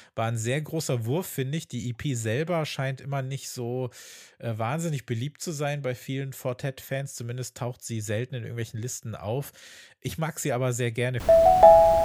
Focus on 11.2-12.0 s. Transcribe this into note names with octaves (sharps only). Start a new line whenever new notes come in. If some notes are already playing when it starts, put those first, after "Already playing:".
E5
F#5
E5 G#5